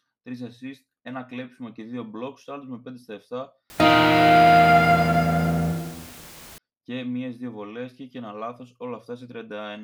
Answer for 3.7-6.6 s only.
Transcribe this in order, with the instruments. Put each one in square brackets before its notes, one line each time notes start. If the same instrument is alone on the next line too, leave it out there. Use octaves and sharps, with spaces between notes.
[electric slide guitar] E2 F4 A#4 [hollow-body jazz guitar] D#4 [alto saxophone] F5